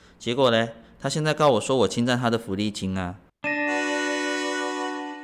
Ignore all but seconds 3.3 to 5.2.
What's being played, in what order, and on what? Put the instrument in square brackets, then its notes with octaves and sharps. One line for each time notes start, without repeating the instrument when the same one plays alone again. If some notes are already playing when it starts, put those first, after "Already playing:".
[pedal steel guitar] D4 [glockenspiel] A#6 D#7 E7
[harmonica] F#4 B4